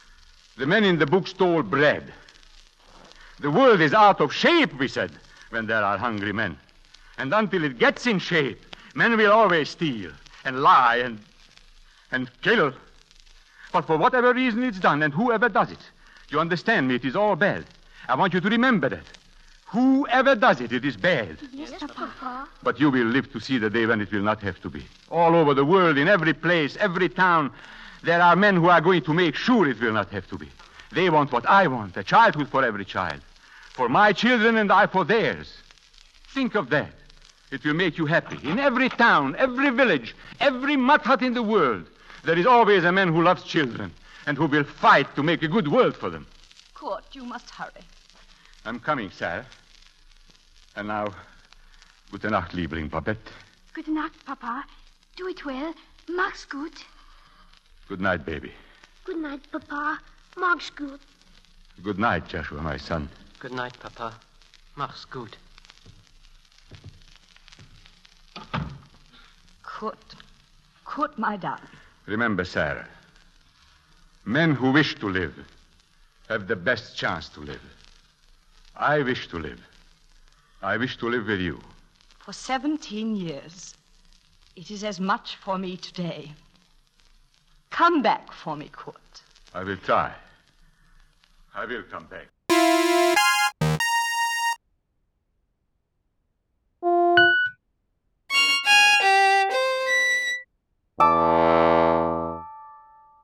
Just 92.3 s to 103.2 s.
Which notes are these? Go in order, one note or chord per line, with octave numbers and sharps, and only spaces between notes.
E4 F4
G#5 C6 F6
D#2
A#5
F4
F#6
C#6 F6
G#5 F6
G4
C5
B6
E2 A5 D6 E6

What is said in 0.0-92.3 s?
the men in the book stole bread. The world is out of shape, we said, when there are hungry men. And until it gets in shape, men will always steal and lie and and kill. But for whatever reason it's done, and whoever does it, you understand me, it is all bad. I want you to remember that. Whoever does it, it is bad. Yes, Papa. But you will live to see the day when it will not have to be. All over the world, in every place, every town, there are men who are going to make sure it will not have to be. They want what I want a childhood for every child. For my children and I for theirs. Think of that. It will make you happy. In every town, every village, every mud hut in the world, there is always a man who loves children and who will fight to make a good world for them. Kurt, you must hurry. I'm coming, Sarah. And now, gute Nacht, Liebling Babette. Good night, Papa. Do it well. Mach's gut. Good night, baby. Good night, Papa. Mach's gut. Good night, Joshua, my son. Good night, Papa. Mach's gut. Kurt. Kurt, my darling. Remember, Sarah, men who wish to live have the best chance to live. I wish to live. I wish to live with you. For 17 years, it is as much for me today. Come back for me, Kurt. I will try. I will come back.